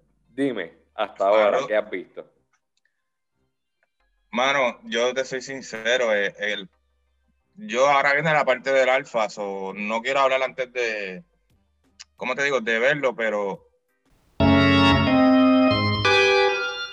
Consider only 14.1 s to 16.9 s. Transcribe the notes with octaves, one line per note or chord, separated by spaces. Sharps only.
F#2 C#3 A3 C#4 E5 A#5
C4 D#5
G#2 C6
G4 B4 G#5 D6
F6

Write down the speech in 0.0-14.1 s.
Dime, hasta ahora. ¿qué has visto? Mano, yo te soy sincero, eh, el, yo ahora viene la parte del alfa, so, no quiero hablar antes de, ¿cómo te digo? De verlo, pero